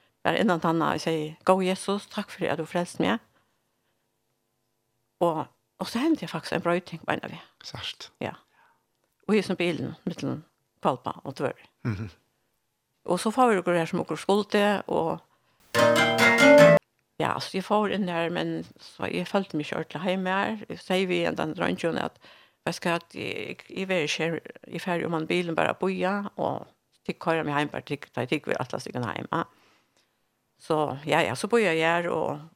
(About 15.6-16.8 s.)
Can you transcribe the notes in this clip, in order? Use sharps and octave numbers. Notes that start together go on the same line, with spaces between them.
A#2 D#4
E4 F5 G5
A#3 B4 C#5 E5 F5 A#5
C#4 D4 F5
E2 A3 E5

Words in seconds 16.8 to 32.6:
ja, så jeg får inn her, men så jeg følte meg kört ordentlig hjemme her. Så sier vi en den røntgen at, jeg skal at jeg, jeg vil i ferie om man bilen bara boja, og tikk kører meg hjemme, tikk, tikk vi atlas ikke hem Ja Så ja, ja, så bor jag här och